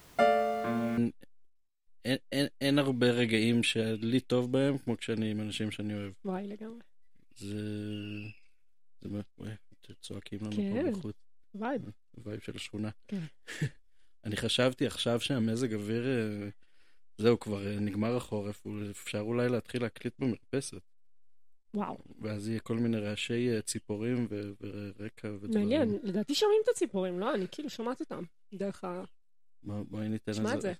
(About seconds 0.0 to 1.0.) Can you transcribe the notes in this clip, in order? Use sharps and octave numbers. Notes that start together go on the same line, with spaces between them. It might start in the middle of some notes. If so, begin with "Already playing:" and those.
A3 D5 F5
A#2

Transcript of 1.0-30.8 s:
אין, אין, אין הרבה רגעים שלי טוב בהם, כמו כשאני עם אנשים שאני אוהב. וואי, לגמרי. זה... זה... וואי, צועקים לנו כן. פה בחוץ, vibe. vibe של השכונה. כן. אני חשבתי עכשיו שהמזג אוויר, אה, זהו, כבר אה, נגמר החורף, אפשר אולי להתחיל להקליט במרפסת. וואו, ואז יהיה כל מיני רעשי אה, ציפורים ו- ורקע ודברים. מעניין. לדעתי שומעים את הציפורים, לא? אני כאילו שומעת אותם דרך ה... בוא- בואי ניתן איזה- זה.